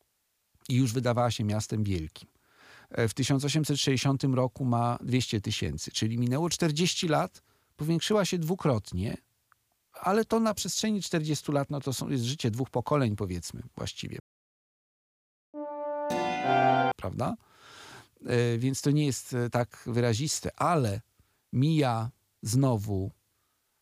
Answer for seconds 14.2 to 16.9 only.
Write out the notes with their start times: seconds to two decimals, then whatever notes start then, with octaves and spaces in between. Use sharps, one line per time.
15.55 D4
16.10 B3 F4
16.44 C3 F5 G5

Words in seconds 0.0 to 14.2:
i już wydawała się miastem wielkim. W 1860 roku ma 200 tysięcy, czyli minęło 40 lat, powiększyła się dwukrotnie, ale to na przestrzeni 40 lat, no to są, jest życie dwóch pokoleń, powiedzmy, właściwie,